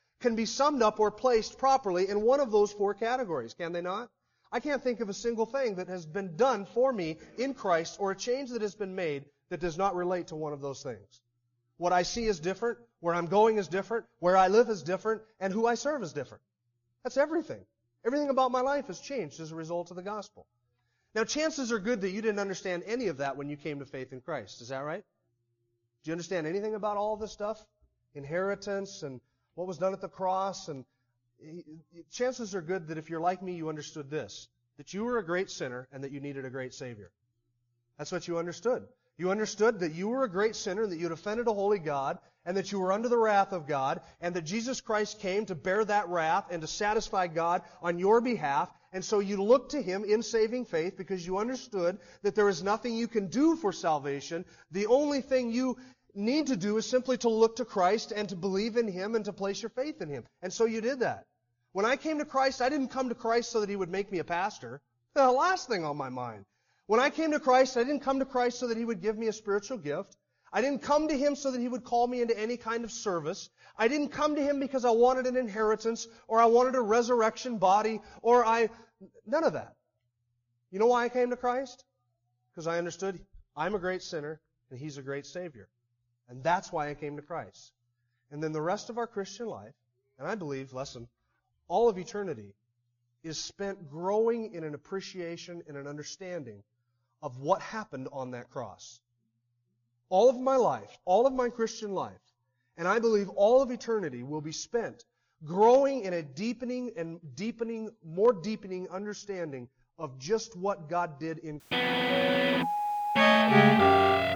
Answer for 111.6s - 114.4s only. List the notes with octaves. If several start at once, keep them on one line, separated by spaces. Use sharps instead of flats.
F2 B3
C#5
G#5
A3 C#5 D#5
C#3 G#3 G4
F#2 G4 E5 F5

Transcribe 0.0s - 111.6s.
can be summed up or placed properly in one of those four categories, can they not? I can't think of a single thing that has been done for me in Christ or a change that has been made that does not relate to one of those things. What I see is different, where I'm going is different, where I live is different, and who I serve is different. That's everything. Everything about my life has changed as a result of the gospel. Now, chances are good that you didn't understand any of that when you came to faith in Christ. Is that right? Do you understand anything about all this stuff? Inheritance and what was done at the cross and chances are good that if you're like me, you understood this. That you were a great sinner and that you needed a great Savior. That's what you understood. You understood that you were a great sinner, and that you had offended a holy God, and that you were under the wrath of God, and that Jesus Christ came to bear that wrath and to satisfy God on your behalf. And so you looked to Him in saving faith because you understood that there is nothing you can do for salvation. The only thing you need to do is simply to look to Christ and to believe in Him and to place your faith in Him. And so you did that. When I came to Christ, I didn't come to Christ so that He would make me a pastor. The last thing on my mind. When I came to Christ, I didn't come to Christ so that He would give me a spiritual gift. I didn't come to Him so that He would call me into any kind of service. I didn't come to Him because I wanted an inheritance or I wanted a resurrection body or I, none of that. You know why I came to Christ? Because I understood I'm a great sinner and He's a great Savior. And that's why I came to Christ. And then the rest of our Christian life, and I believe, lesson, all of eternity is spent growing in an appreciation and an understanding of what happened on that cross. All of my life, all of my Christian life, and I believe all of eternity will be spent growing in a deepening and deepening, more deepening understanding of just what God did in